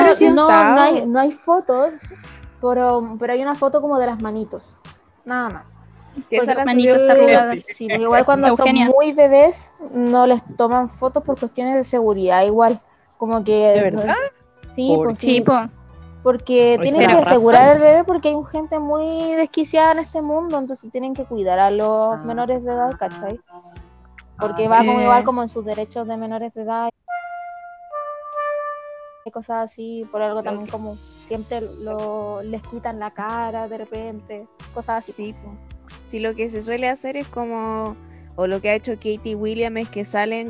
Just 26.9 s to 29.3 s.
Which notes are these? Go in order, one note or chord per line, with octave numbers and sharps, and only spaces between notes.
F5
D5
D5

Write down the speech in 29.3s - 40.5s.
y cosas así, por algo también como siempre lo, les quitan la cara de repente, cosas así. Sí. Sí, lo que se suele hacer es como, o lo que ha hecho Katie Williams es que salen